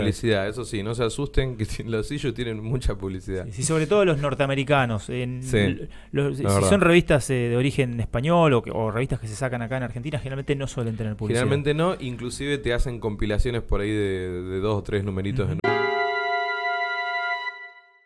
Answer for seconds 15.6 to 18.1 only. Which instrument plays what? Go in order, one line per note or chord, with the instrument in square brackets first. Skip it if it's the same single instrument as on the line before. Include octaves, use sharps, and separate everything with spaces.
[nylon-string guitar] G4 G#4 [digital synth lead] F5 [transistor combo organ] B5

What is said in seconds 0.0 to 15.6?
publicidad. eso sí, no se asusten que los sillos tienen mucha publicidad. Sí, sobre todo los norteamericanos. En, Sí, los- si verdad. son revistas eh, de origen español o, que- o revistas que se sacan acá en Argentina, generalmente no suelen tener publicidad. Generalmente no, inclusive te hacen compilaciones por ahí de, de dos o tres numeritos en